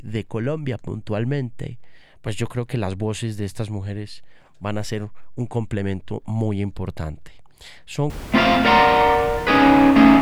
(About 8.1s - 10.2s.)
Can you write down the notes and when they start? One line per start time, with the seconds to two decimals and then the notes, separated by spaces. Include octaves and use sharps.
8.34 A3 C4 F4 C5 E5 F5
8.65 A#4 D5 F#5 A#5 C6
9.47 C#4 D#4 G#4 B4
9.96 A3 C#4 D#4 G#4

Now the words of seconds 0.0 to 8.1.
de Colombia puntualmente, pues yo creo que las voces de estas mujeres van a ser un complemento muy importante. Son,